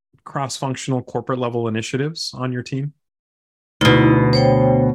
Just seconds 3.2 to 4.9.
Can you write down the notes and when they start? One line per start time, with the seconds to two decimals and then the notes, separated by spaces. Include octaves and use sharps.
3.81 D2 B2 D#4 E4
4.33 C5 C#5 G5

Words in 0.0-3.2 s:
cross-functional corporate level initiatives on your team?